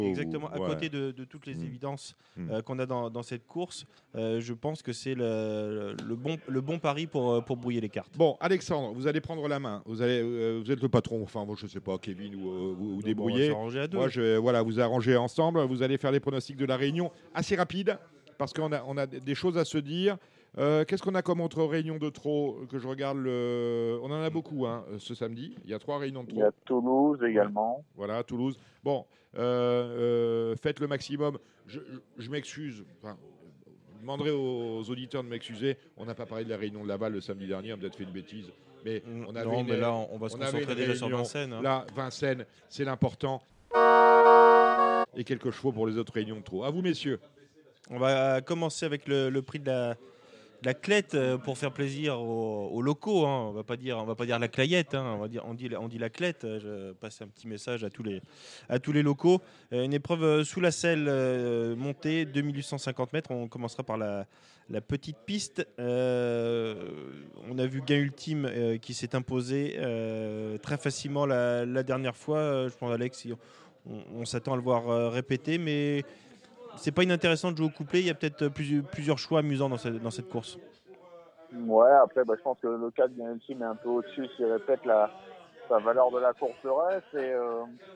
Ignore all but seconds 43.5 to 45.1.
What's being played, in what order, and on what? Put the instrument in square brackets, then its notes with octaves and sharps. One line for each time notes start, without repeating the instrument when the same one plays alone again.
[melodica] A#3 F#4 D#5 F#5 [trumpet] A#4
[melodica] A#3 F#4 D#5 F#5
A#3 F#4 C#5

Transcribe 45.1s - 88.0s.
Et quelques chevaux pour les autres réunions de trop. À vous, messieurs. On va commencer avec le, prix de la, de euh, pour faire plaisir aux, aux locaux. hein. On va pas dire, va pas dire la clayette. hein. On dit, la clette. Je passe un petit message à tous les, locaux. Euh, une épreuve euh, sous la selle montée 2850 mètres. On commencera par la, petite piste. On a vu Gain Ultime qui s'est imposé très facilement la, dernière fois. Je pense Alex, on, on s'attend à le voir répéter, c'est pas inintéressant de jouer au couplet. Il y a peut-être plus- plusieurs choix amusants dans cette, dans cette course. Ouais, après, bah, je pense que le 4 bien ultime est un peu au-dessus s'il répète la, sa valeur de la course reste. Et, euh,